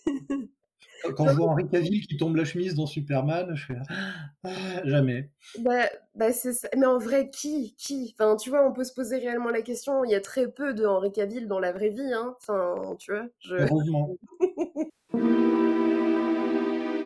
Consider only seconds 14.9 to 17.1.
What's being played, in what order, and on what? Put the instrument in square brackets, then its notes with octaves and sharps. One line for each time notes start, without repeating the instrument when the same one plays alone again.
[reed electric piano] A#3 [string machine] B3 D#4 G4 [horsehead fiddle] E4